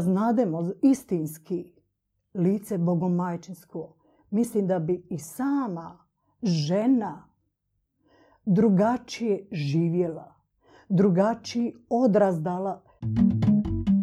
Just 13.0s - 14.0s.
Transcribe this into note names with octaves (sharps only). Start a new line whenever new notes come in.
A2
G3 A#3
A2
D3 G#3
F#1 E4
G3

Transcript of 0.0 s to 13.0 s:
znademo istinski lice bogomajčinsko, mislim da bi i sama žena drugačije živjela, drugačiji odraz dala